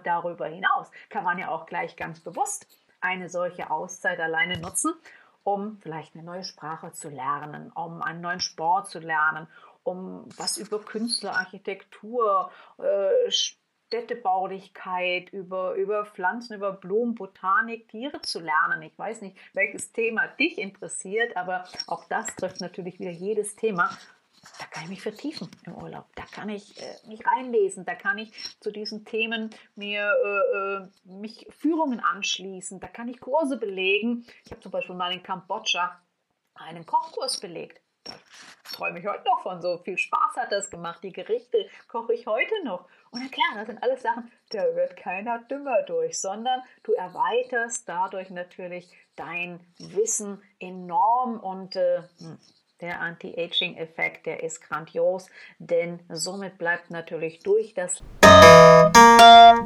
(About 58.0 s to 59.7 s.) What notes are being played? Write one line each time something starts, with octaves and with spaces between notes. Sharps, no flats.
F#2 D#5
E3
A#3
F5